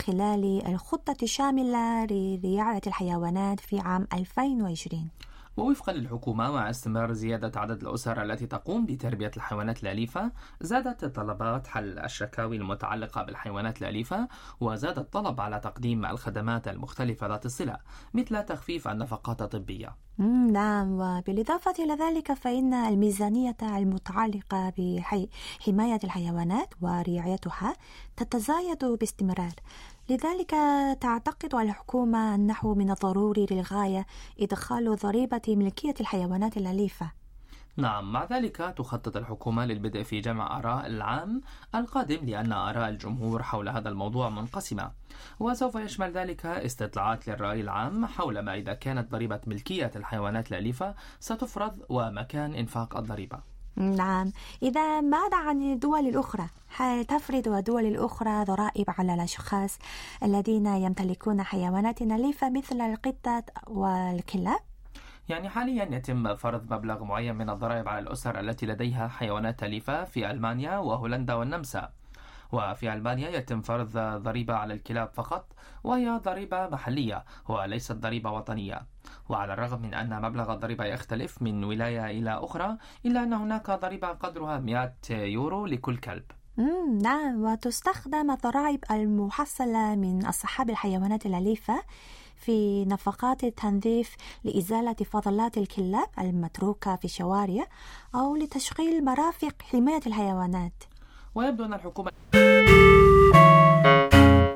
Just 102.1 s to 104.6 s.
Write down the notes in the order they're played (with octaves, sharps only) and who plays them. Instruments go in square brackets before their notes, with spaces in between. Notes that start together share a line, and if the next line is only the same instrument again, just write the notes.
[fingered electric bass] G#3 [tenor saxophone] A4 [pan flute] C5
[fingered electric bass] A1 D2 F#3 [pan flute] G4
[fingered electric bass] D#3 F3 [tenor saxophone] C#5 [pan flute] E5
[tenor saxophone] C#3
[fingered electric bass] F2 A#2 G#3 [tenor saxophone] C#3 [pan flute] C#4